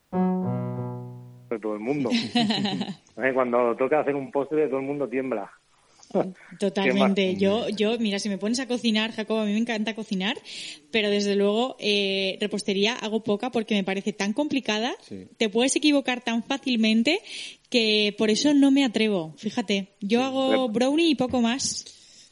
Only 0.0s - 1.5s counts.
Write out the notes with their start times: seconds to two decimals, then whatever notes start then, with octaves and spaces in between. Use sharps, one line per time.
0.13 F#3
0.43 B2